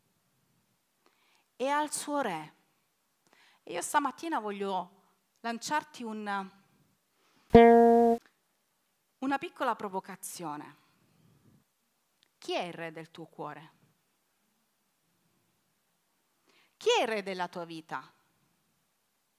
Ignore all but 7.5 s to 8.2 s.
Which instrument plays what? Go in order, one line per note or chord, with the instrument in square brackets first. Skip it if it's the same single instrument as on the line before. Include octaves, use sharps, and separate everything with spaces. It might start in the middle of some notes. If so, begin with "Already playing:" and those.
[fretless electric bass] A#3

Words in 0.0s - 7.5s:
e al suo re. E io stamattina voglio lanciarti un,